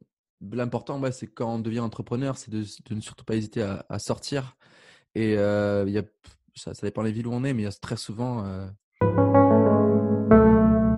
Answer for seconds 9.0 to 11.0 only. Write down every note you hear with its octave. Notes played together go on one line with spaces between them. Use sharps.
G#2 F3 B4
C#4
C#4
A3
G#3
C#2 B2 F#3 A3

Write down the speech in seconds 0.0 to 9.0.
L'important, ouais, c'est quand on devient entrepreneur, c'est de, de, ne surtout pas hésiter à, à sortir. Et euh, il y a, ça, ça dépend des villes où on est, mais il y a très souvent euh,